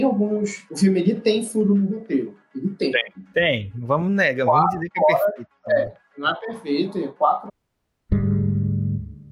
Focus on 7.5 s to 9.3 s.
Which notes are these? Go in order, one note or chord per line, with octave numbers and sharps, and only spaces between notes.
D2 G#2 G3 G#3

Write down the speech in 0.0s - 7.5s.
alguns. O filme ele tem furo no roteiro. Ele tem. Tem, tem. Vamos negar, vamos dizer que é perfeito. É, não é perfeito, é quatro